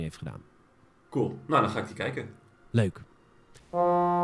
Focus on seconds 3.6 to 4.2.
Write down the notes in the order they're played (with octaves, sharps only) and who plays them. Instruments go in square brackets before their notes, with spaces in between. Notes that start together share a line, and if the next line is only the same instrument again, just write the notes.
[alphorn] F3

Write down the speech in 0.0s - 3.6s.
heeft gedaan. Cool. Nou, dan ga ik die kijken. Leuk.